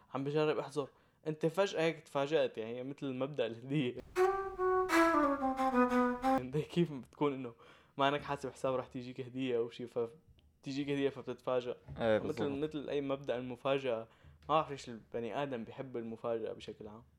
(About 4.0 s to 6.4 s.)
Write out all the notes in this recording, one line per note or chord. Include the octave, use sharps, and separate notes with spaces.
F#4
G4
F#4
E4
D4
C#4
C4
C4
B3
B3
C4